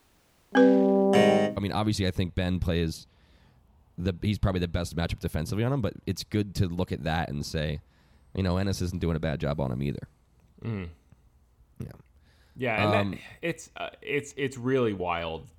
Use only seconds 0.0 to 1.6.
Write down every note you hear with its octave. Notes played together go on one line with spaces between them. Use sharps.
G3 C4 B4
G#2 D#3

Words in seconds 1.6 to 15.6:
I mean, obviously, I think Ben plays the he's probably the best matchup defensively on him, but it's good to look at that and say You know, Ennis isn't doing a bad job on him either. Mm. Yeah. Yeah, and Um, that, it's uh, it's it's really wild